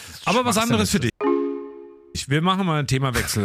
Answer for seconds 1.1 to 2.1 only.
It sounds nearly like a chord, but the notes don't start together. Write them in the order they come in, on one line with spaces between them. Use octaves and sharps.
G#4 C#4 F4